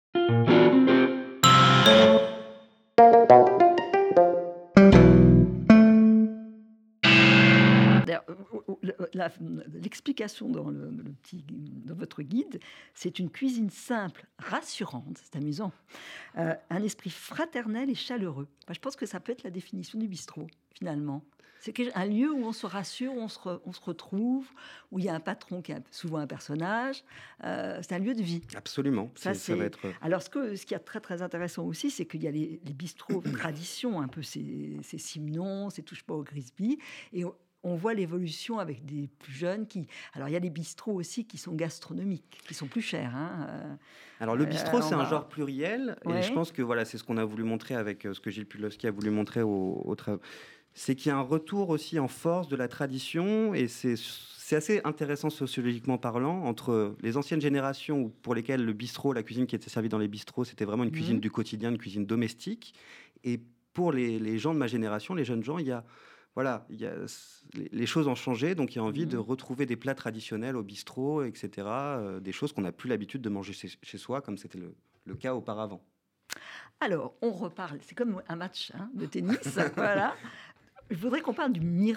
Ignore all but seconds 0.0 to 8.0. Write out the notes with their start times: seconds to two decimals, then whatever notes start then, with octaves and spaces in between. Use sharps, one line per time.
0.15 F4
0.29 A#2
0.47 E3 F#3 B3 D4 F4 F#4
0.73 C4
0.87 C4 F4 G4 C5
1.44 G2 C3 F3 E6
1.86 A3 C#5
2.98 A#3
3.13 A#3
3.30 B2
3.47 G4
3.60 F4
3.78 A#5
3.94 G4
4.17 F3
4.77 G3
4.92 B1 B2 E3
5.70 A3
7.04 C2 A2